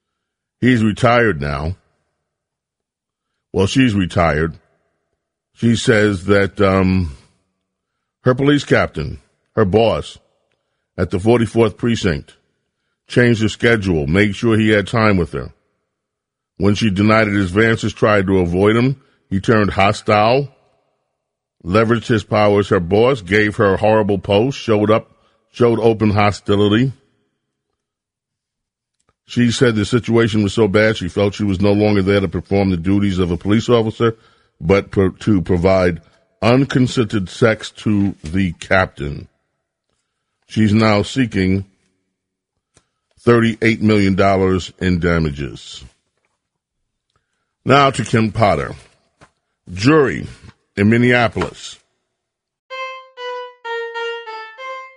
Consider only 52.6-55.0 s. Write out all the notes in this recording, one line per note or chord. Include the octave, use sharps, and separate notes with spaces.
C5
B4
A#4
A#4
A4
C5